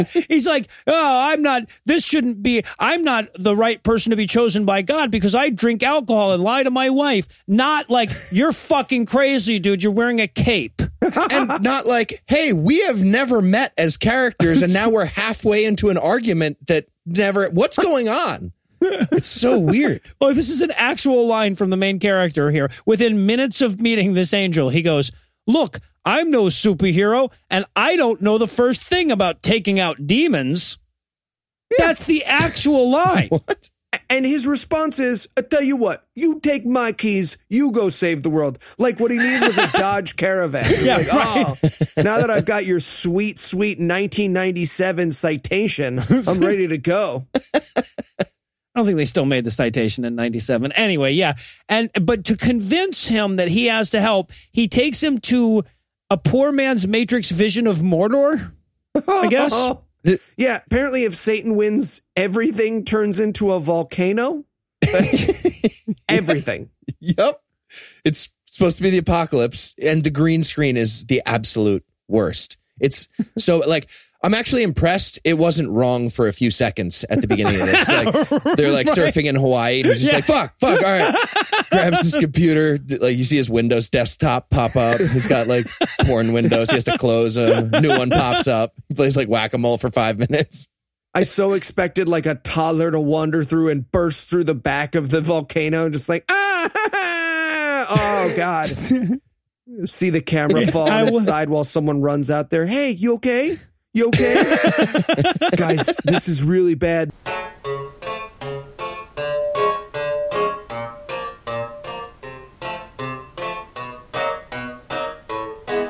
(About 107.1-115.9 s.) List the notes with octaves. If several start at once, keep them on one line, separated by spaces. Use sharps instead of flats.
F#3 A3
C#3
F3 A3
C#3
F3 A3
D3
F3 G#3 C#4
D3
F3 G#3 C#4
A#2
F3 A#3
A#2
F3 A#3
C3
F3 A3
C3
F3 A3
B2
F#3 A#3 D#4
B2
F#3 A#3 D#4
A2
E3 G#3 B3